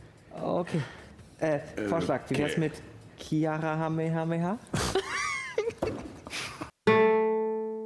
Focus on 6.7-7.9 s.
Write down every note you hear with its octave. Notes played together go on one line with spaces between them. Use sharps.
A3